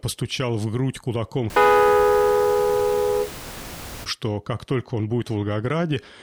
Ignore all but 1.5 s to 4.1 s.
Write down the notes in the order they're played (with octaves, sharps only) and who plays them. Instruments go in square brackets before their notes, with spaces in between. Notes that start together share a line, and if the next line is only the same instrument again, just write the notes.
[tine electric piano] G#4 B4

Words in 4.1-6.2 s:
что как только он будет в Волгограде,